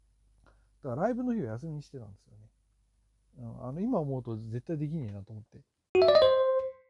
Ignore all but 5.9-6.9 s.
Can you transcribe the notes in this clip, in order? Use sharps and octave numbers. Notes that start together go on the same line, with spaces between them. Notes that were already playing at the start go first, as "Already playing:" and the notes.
F#4
E5
D5
D#5
C5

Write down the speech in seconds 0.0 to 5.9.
だからライブの日を休みにしてたんですよね。うん、あの、今思うと絶対できねえなと思って。